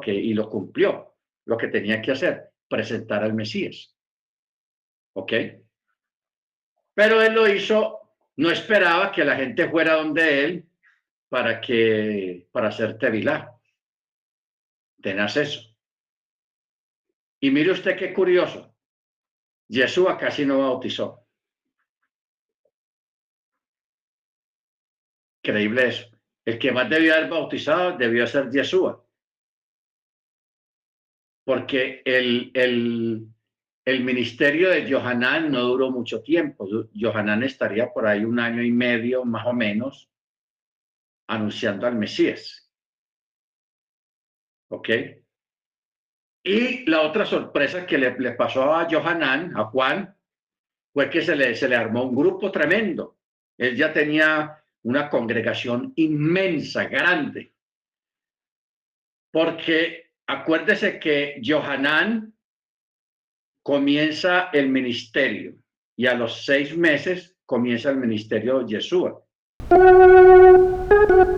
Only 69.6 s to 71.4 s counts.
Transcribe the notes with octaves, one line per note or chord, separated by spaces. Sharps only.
F4
F#4
G#4
F#4